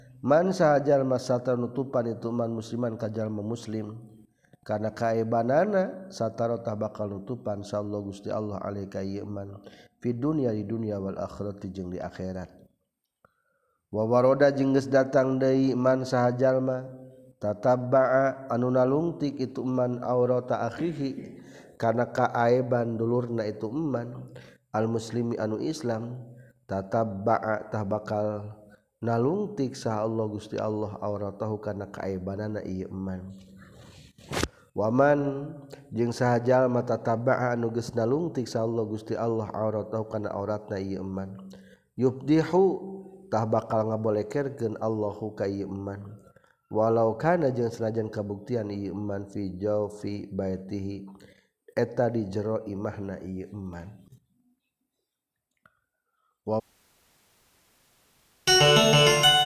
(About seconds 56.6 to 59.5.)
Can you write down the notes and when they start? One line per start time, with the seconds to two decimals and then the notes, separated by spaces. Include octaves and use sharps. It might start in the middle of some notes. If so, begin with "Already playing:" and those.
58.48 F#4
58.61 D3
58.76 A3
58.93 D3
59.07 F4
59.23 F#5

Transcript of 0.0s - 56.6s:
Man sahajal masata nutupan itu man musliman kajal muslim. Karena kaebanana satarotah bakal nutupan sallallahu gusti Allah alaika iman fi dunya di dunia wal akhirat jeung di akhirat. Wa waroda jeung jengges datang deui man sahajalma tatabba'a anu nalungtik itu man aurata akhihi. karena kaaiban dulurna itu iman al muslimi anu Islam tatab baatah bakal nalungtik sah Allah Gusti Allah aurat tahu karena kaaibanana ieu iman waman jeung sahajal mata tabaa anu geus nalungtik sah Allah Gusti Allah aurat tahu karena auratna ieu iman yubdihu tah bakal ngabolekerkeun Allahu ka ieu iman walau kana jeung senajan kabuktian ieu iman fi jawfi baitihi. Eta di jero imahna ieu eman. Wa